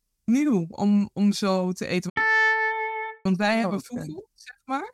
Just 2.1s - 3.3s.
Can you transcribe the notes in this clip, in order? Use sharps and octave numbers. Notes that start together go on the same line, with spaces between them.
A4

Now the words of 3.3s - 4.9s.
Want wij Oh, hebben fufu, zeg maar.